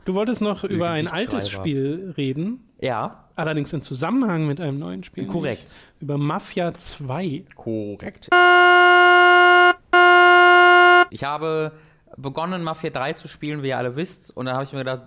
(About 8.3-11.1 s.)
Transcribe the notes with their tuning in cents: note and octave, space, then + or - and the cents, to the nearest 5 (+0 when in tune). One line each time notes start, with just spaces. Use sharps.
F4 +35
F4 +30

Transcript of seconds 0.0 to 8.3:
Du wolltest noch über ein altes Spiel reden, Ja, allerdings in Zusammenhang mit einem neuen Spiel. Korrekt. Über Mafia 2. korrekt.